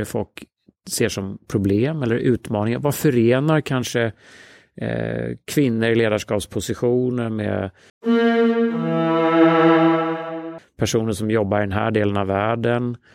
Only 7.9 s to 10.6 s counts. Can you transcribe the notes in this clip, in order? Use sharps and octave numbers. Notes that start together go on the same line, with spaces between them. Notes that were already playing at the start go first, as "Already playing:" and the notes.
A#3
E3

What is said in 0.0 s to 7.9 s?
folk ser som problem eller utmaningar? Vad förenar kanske eh, kvinnor i ledarskapspositioner med